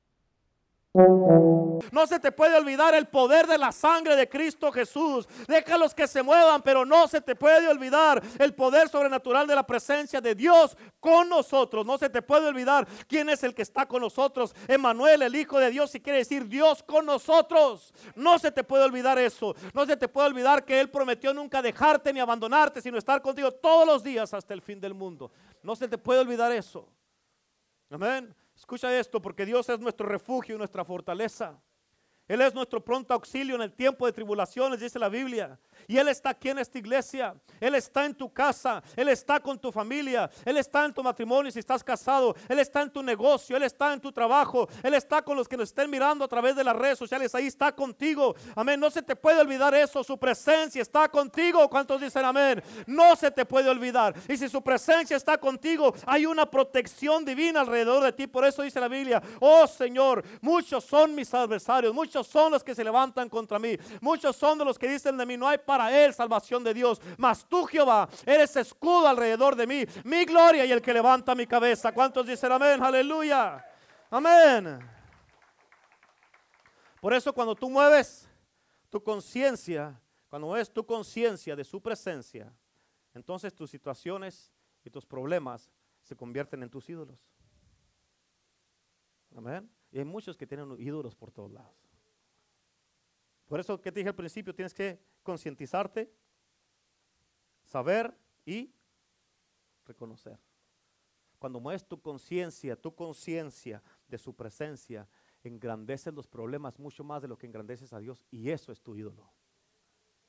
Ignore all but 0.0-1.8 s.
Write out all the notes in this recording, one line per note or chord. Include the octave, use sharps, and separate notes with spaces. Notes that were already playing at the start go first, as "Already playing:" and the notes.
F#3
E3